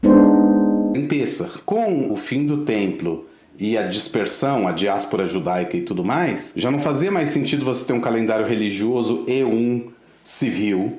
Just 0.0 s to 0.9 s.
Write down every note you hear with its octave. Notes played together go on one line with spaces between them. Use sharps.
G#3 B3 D4 D#4 C5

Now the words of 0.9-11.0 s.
em Pesach. Com o fim do templo e a dispersão, a diáspora judaica e tudo mais, já não fazia mais sentido você ter um calendário religioso e um civil.